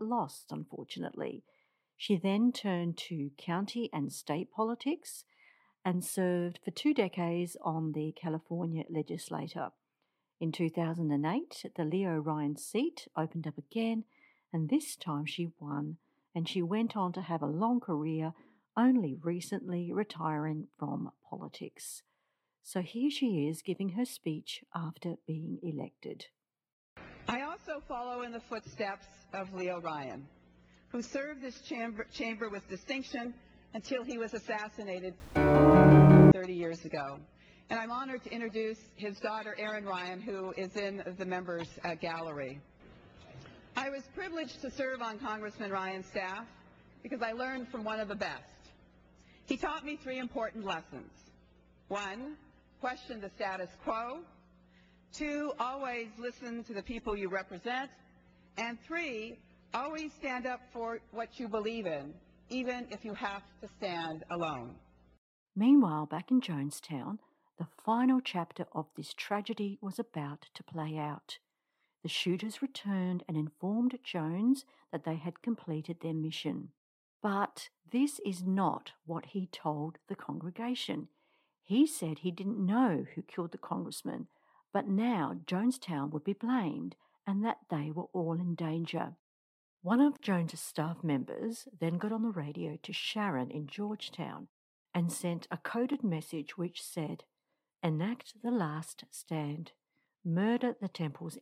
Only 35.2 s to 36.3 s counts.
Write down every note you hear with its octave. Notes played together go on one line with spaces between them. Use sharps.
D2 D4 F#4
C4 D#4
D3 F#3 D4 F#4
D#4 G4
D4 F#4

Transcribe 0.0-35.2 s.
lost, unfortunately. She then turned to county and state politics and served for two decades on the California legislature. In 2008, the Leo Ryan seat opened up again, and this time she won, and she went on to have a long career, only recently retiring from politics. So here she is giving her speech after being elected. I also follow in the footsteps of Leo Ryan, who served this chamber, chamber with distinction until he was assassinated